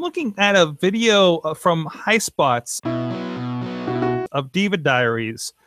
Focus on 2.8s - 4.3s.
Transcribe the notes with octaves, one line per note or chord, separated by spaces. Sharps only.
B2 E4
F#3 B3
B2
F#3 B3
B2 F#4
E4
F#4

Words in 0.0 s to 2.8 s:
looking at a video uh, from High Spots